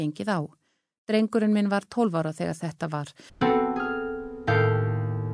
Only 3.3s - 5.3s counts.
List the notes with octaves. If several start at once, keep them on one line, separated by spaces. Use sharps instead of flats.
B3 C4 F#4 A4 B4
G#4 F6
D#2 A2 G4 A4 F5 G6